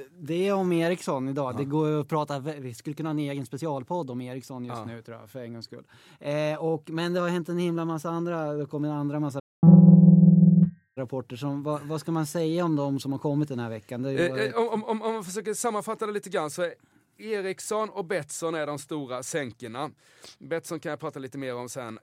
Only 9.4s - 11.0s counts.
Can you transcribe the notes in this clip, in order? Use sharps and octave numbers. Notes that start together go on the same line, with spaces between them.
E3 F#3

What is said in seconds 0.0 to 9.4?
det är om Ericsson idag. Ja. Det går att prata, vi skulle kunna ha en egen specialpodd om Ericsson just ja. nu tror jag, för en gångs skull. Eh, och, men det har hänt en himla massa andra, det kommer en andra massa